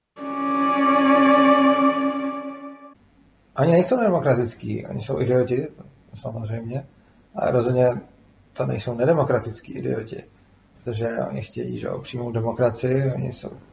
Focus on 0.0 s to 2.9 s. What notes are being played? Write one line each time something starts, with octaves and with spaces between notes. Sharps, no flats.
C#4 D5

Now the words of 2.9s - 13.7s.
oni nejsou nedemokratický, oni jsou idioti, samozřejmě, ale rozhodně to nejsou nedemokratický idioti, protože oni chtějí, že přímou demokracii, oni jsou